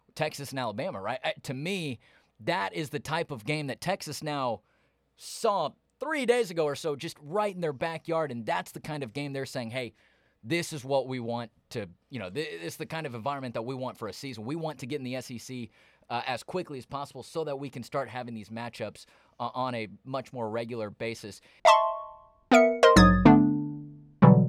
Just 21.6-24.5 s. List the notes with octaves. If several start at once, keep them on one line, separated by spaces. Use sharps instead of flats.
D#5 E5 A5 C6 C#6
B3 A#4 E5 C#7
A#4 C5 D#5 C6
A#1 G#2 F#3 D#6 G#6 A6
D3 A3 B3 D4
B2 D3 E3 F#3 G3